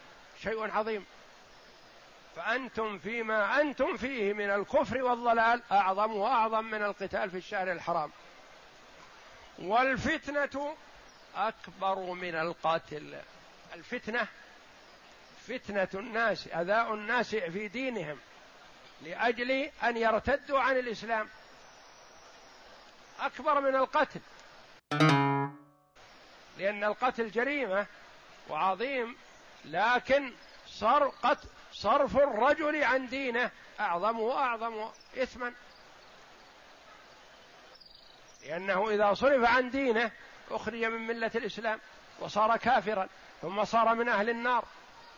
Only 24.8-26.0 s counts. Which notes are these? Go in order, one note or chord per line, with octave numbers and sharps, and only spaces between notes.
D3
D#3
C#3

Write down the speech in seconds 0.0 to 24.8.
شيء عظيم. فأنتم فيما أنتم فيه من الكفر والضلال أعظم وأعظم من القتال في الشهر الحرام. والفتنة أكبر من القاتل. الفتنة فتنة الناس أذاء الناس في دينهم لأجل أن يرتدوا عن الإسلام. أكبر من القتل